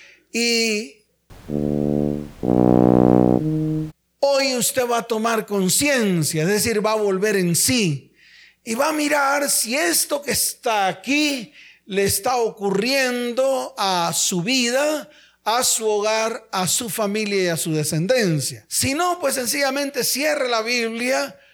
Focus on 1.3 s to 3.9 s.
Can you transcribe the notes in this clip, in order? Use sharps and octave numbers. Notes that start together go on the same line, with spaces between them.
D2
B1
D#3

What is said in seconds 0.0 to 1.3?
Y